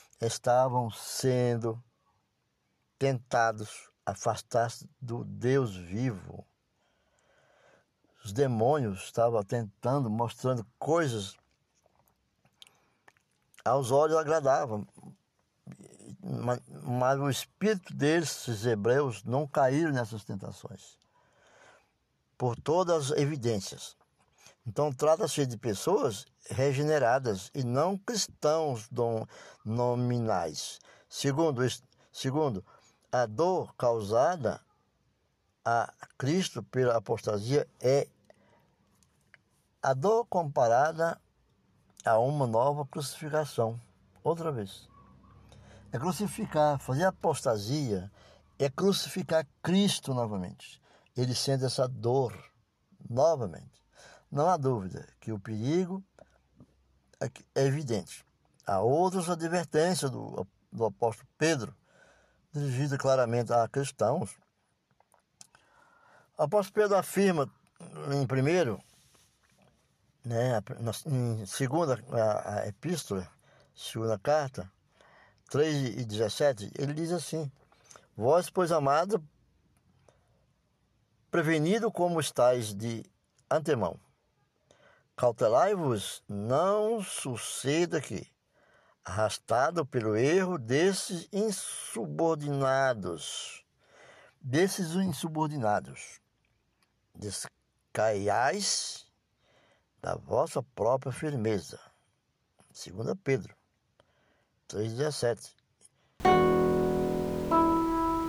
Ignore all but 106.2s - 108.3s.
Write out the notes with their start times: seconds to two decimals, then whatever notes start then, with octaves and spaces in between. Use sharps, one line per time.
106.25 E1 F#4
107.51 E4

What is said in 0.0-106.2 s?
estavam sendo tentados a afastar-se do Deus vivo. Os demônios estavam tentando, mostrando coisas aos olhos agradavam, mas, mas o espírito desses hebreus não caíram nessas tentações, por todas as evidências. Então trata-se de pessoas regeneradas e não cristãos nominais. Segundo, segundo, a dor causada a Cristo pela apostasia é a dor comparada a uma nova crucificação. Outra vez. É crucificar, fazer apostasia é crucificar Cristo novamente. Ele sente essa dor novamente. Não há dúvida que o perigo é evidente. Há outras advertências do, do apóstolo Pedro, dirigidas claramente a cristãos. O apóstolo Pedro afirma, em primeiro, né, em segunda a, a epístola, segunda carta, 3 e 17, ele diz assim: Vós, pois amado, prevenido como estáis de antemão, Cautelai-vos, não suceda que, arrastado pelo erro desses insubordinados, desses insubordinados, descaiais da vossa própria firmeza. 2 Pedro 3,17.